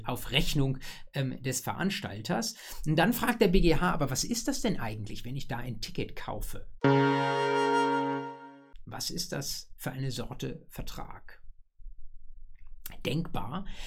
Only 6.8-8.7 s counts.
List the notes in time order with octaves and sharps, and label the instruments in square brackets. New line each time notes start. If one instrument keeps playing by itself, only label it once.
[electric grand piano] C#3 [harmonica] A#4